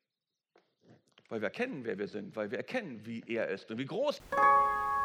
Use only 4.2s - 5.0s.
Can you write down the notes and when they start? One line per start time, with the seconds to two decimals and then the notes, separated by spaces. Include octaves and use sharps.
4.32 C#5
4.37 G#4
4.42 C#5